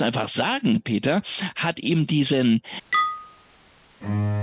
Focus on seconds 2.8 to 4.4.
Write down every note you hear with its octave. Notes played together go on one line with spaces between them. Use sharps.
D#6 B6
G#2